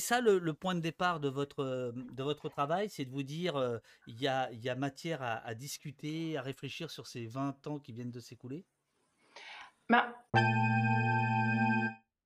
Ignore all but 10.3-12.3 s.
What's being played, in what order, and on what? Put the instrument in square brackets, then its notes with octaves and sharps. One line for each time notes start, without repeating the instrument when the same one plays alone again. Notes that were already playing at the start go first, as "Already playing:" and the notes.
[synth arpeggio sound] A#2 A3 G5 A5 G6 D#7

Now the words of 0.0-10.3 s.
ça le, point de départ de votre, de votre travail, c'est de vous dire il y, a, y a matière à, à, discuter, à réfléchir sur ces 20 ans qui viennent de s'écouler? Bah,